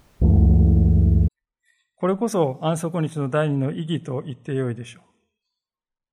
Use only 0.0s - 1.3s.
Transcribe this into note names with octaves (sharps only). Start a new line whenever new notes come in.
C#2 F#2 E3 A3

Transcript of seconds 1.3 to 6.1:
これこそ安息日の第二の意義と言ってよいでしょ